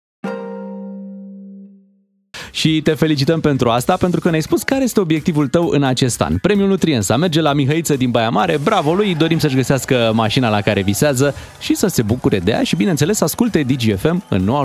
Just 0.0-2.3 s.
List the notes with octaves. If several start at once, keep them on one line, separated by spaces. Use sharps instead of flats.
G3 A#4 C5 A#5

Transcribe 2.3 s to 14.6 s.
și te felicităm pentru asta, pentru că ne-ai spus care este obiectivul tău în acest an. Premiul Nutriensa merge la Mihăiță din Baia Mare, bravo lui, dorim să-și găsească mașina la care visează și să se bucure de ea și, bineînțeles, să asculte DGFM în noua